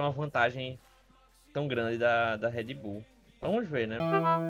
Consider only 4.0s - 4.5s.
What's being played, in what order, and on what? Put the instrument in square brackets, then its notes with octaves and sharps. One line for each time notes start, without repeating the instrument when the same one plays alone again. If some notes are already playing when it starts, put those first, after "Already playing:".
Already playing: [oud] E3
[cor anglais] G4
E4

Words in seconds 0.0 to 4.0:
uma vantagem tão grande da, da Red Bull. Vamos ver, né?